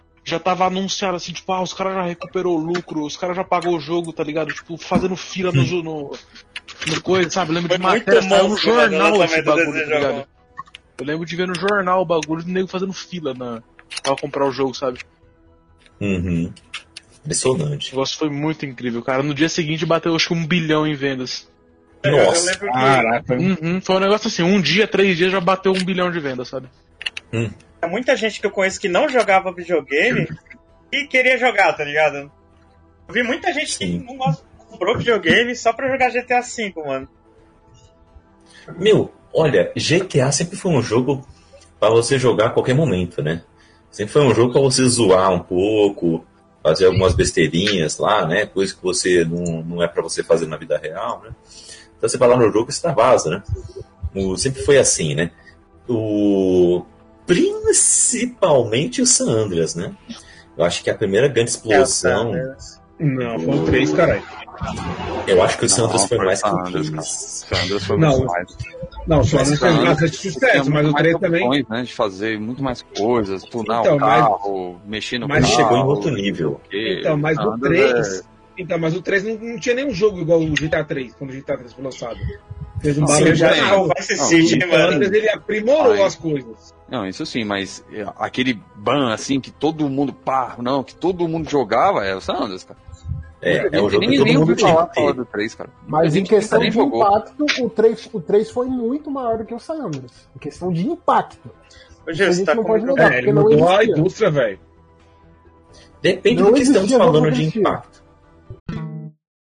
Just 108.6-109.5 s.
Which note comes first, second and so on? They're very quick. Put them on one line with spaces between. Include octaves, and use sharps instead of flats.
E3 A3 D#3